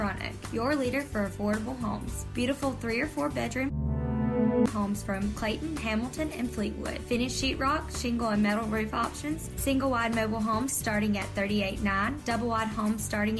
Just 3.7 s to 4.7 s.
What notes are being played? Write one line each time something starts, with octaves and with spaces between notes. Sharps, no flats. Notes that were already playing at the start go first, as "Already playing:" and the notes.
Already playing: D2 C3
A3 B3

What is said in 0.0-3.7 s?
Roanoke, your leader for affordable homes. Beautiful three or four bedroom